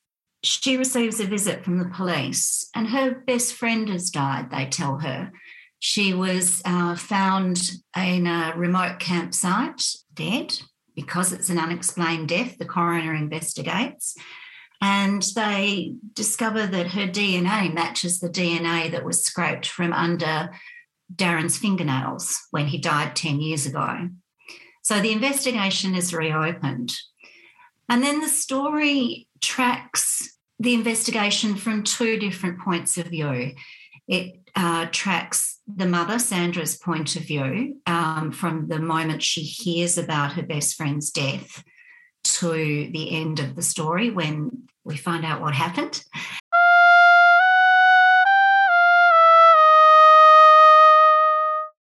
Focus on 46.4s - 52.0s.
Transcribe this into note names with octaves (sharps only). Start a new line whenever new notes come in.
F5
F#5
G5
F5
E5
D#5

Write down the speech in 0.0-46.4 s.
she receives a visit from the police, and her best friend has died, they tell her. She was uh, found in a remote campsite, dead, because it's an unexplained death. The coroner investigates. And they discover that her DNA matches the DNA that was scraped from under Darren's fingernails when he died 10 years ago. So the investigation is reopened. And then the story tracks the investigation from two different points of view. It uh, tracks the mother, Sandra's point of view, um, from the moment she hears about her best friend's death to the end of the story when we find out what happened.